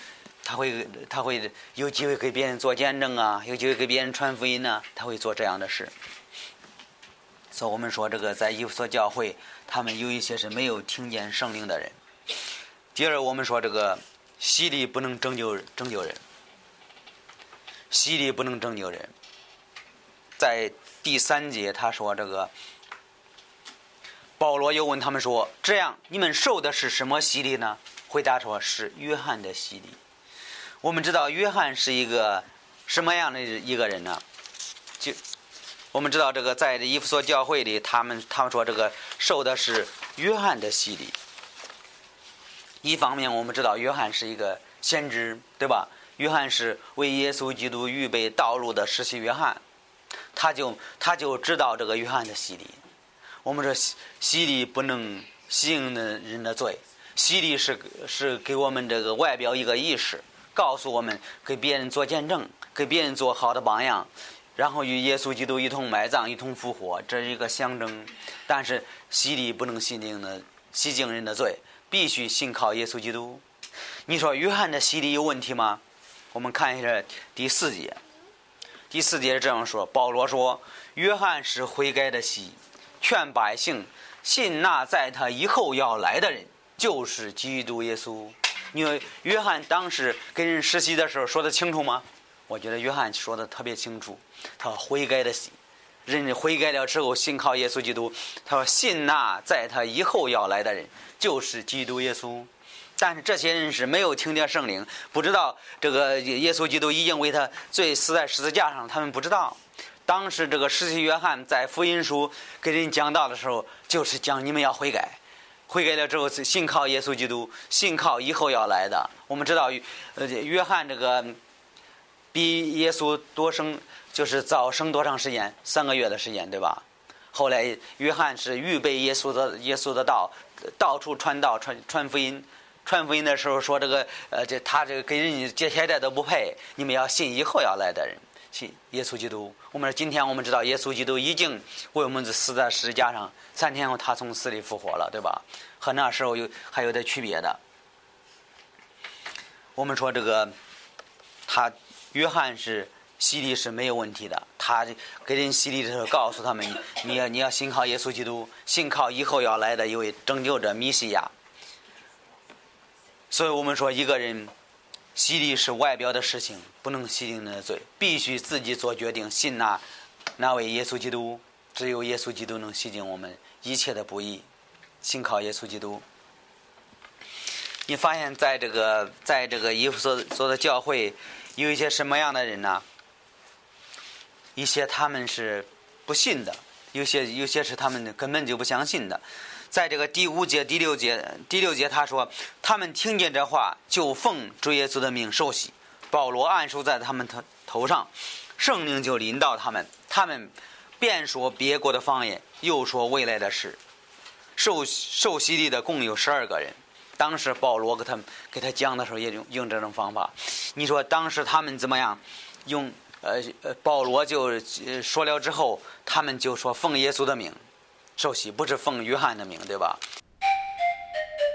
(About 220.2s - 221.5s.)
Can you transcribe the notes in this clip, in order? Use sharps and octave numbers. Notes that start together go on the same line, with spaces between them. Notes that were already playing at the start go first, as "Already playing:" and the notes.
G5
F5
D#5
D5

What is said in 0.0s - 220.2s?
他会他会有机会给别人做见证啊，有机会给别人传福音呢，他会做这样的事。所以我们说，这个在以弗所教会，他们有一些是没有听见圣灵的人。第二，我们说这个洗礼不能拯救拯救人，洗礼不能拯救人。在第三节，他说这个保罗又问他们说：“这样，你们受的是什么洗礼呢？”回答说是约翰的洗礼。我们知道约翰是一个什么样的一个人呢？就。我们知道这个在这伊夫所教会里，他们他们说这个受的是约翰的洗礼。一方面，我们知道约翰是一个先知，对吧？约翰是为耶稣基督预备道路的实习约翰，他就他就知道这个约翰的洗礼。我们说洗洗礼不能洗净的人的罪，洗礼是是给我们这个外表一个仪式，告诉我们给别人做见证，给别人做好的榜样，然后与耶稣基督一同埋葬，一同复活，这是一个象征。但是洗礼不能洗净的洗净人的罪，必须信靠耶稣基督。你说约翰的洗礼有问题吗？我们看一下第四节，第四节是这样说：保罗说，约翰是悔改的洗。劝百姓信那在他以后要来的人，就是基督耶稣。因为约翰当时跟人实习的时候说的清楚吗？我觉得约翰说的特别清楚。他悔改的信，人悔改了之后信靠耶稣基督。他说信那在他以后要来的人，就是基督耶稣。但是这些人是没有听见圣灵，不知道这个耶稣基督已经为他罪死在十字架上，他们不知道。当时这个实习约翰在福音书给人讲道的时候，就是讲你们要悔改，悔改了之后信靠耶稣基督，信靠以后要来的。我们知道，呃，约翰这个比耶稣多生，就是早生多长时间？三个月的时间，对吧？后来约翰是预备耶稣的耶稣的道，到处传道、传传福音。传福音的时候说这个，呃，这他这个给人家接现在都不配，你们要信以后要来的人。信耶稣基督，我们说今天我们知道耶稣基督已经为我们死在十字架上，三天后他从死里复活了，对吧？和那时候有还有点区别的。我们说这个，他约翰是洗礼是没有问题的，他给人洗礼的时候告诉他们，你要你要信靠耶稣基督，信靠以后要来的一位拯救者弥西亚。所以我们说一个人。洗礼是外表的事情，不能洗净的罪，必须自己做决定，信那那位耶稣基督，只有耶稣基督能洗净我们一切的不义，信靠耶稣基督。你发现在这个在这个耶稣所所的教会，有一些什么样的人呢？一些他们是不信的，有些有些是他们根本就不相信的。在这个第五节、第六节、第六节，他说：“他们听见这话，就奉主耶稣的命受洗。保罗按手在他们头头上，圣灵就临到他们。他们便说别国的方言，又说未来的事。受受洗礼的共有十二个人。当时保罗给他们给他讲的时候，也用用这种方法。你说当时他们怎么样？用呃呃，保罗就说了之后，他们就说奉耶稣的名。”受洗不是奉约翰的名，对吧？